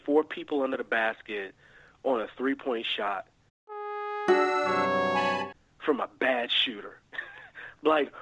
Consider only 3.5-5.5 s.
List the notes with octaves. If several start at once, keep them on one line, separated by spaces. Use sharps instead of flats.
G#4
D4 F#4 E6
G2 C3 F#3 C#5
G#5 A5 B5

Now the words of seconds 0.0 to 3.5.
four people under the basket on a three point shot